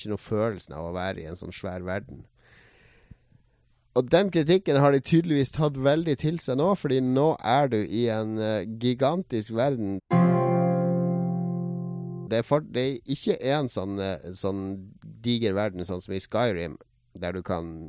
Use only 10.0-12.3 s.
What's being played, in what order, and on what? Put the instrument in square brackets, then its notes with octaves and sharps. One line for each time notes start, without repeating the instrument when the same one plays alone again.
[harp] C3 F3 C4 C#4 F4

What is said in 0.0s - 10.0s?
ikke noe følelsen av å være i en sånn svær verden. Og den kritikken har de tydeligvis tatt veldig til seg nå, fordi nå er du i en eh, gigantisk verden.